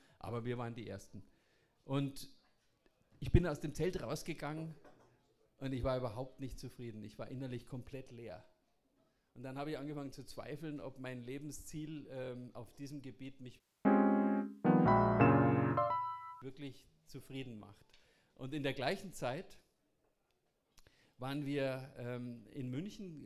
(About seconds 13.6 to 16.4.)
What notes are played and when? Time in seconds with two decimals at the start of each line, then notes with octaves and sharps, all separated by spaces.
13.85 G#3 C4 C#4 F4 G4 G#4
14.64 D#3 F3 G3 B3 C4
14.85 A#1 G#3 F#4 E5 G5 B5
15.19 F#2 A#2 C#3 D4 F4 E7
15.77 D5 F5 C6 E6
15.90 B5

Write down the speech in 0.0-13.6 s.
aber wir waren die Ersten. Und ich bin aus dem Zelt rausgegangen und ich war überhaupt nicht zufrieden. Ich war innerlich komplett leer. Und dann habe ich angefangen zu zweifeln, ob mein Lebensziel ähm, auf diesem Gebiet mich